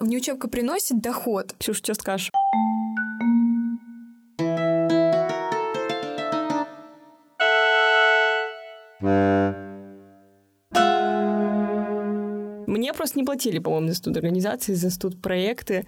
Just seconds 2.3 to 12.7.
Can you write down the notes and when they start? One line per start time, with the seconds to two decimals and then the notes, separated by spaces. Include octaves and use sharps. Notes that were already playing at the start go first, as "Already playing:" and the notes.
2.34 G5
2.53 A3
2.97 F#6
3.21 A#3
4.39 E3
4.57 E5
4.90 E4
5.12 F#4
5.29 A#4
5.52 A4
5.74 C5
5.89 F5
6.03 D4
6.18 E5
6.32 D#4
6.50 D4
7.41 A4 E5 F#5
9.03 G2
10.75 G#3 F4 E5 F#5